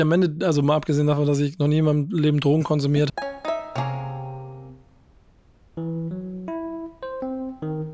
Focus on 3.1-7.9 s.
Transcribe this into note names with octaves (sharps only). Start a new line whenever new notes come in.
C#4 G#5
D#4 E5
C3 A#3 C#4 G#4
E3
F#3
E4
C5
C4
D#3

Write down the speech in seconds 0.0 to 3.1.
Am Ende, also mal abgesehen davon, dass ich noch nie in meinem Leben Drogen konsumiert